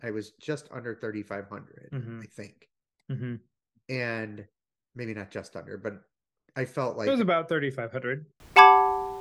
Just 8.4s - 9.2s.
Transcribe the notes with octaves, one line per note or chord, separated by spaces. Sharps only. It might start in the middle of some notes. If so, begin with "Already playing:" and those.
G4 F#5 A5 B5 D6 G#6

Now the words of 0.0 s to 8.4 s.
I was just under 3,500, Mhm. I think. hmm And maybe not just under, but I felt like it was about 3,500.